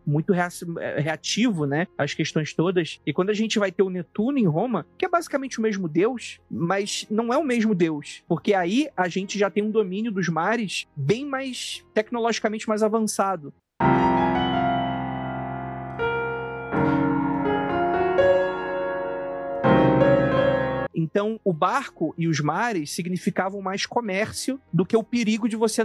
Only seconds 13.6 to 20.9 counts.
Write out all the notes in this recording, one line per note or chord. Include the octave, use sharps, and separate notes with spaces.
C2 C3 F3 A#5
A#5
G#5
F#5
F5
A#4
F#1 F#2 D#3
G#4
F4
F#4
C#5
C#2 C3 D#3 F#3 C5
C#5
C5
C#5